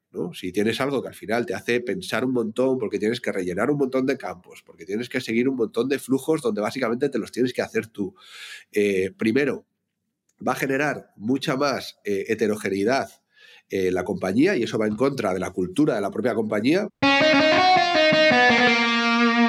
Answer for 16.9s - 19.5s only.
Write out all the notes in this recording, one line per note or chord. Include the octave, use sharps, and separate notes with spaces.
C#4
D#4
C#4
D#4
F4
F#4
F4
D#4
D#4
B3
A#3
B3
A#3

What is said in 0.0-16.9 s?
¿no? Si tienes algo que al final te hace pensar un montón porque tienes que rellenar un montón de campos, porque tienes que seguir un montón de flujos donde básicamente te los tienes que hacer tú. Primero, va a generar mucha más heterogeneidad en la compañía y eso va en contra de la cultura de la propia compañía,